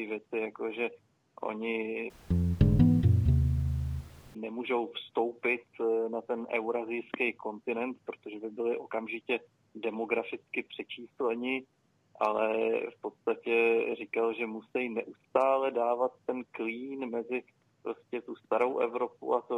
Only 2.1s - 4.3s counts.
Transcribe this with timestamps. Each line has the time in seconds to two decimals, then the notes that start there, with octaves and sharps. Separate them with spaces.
2.30 F2
2.61 F1 G#2 D3
2.79 G#2 E3 B3
3.03 F#2 A#2
3.25 D#2 C3